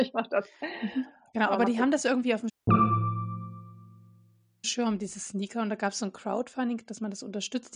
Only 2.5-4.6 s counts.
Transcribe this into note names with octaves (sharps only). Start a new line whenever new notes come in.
A2 F3 D6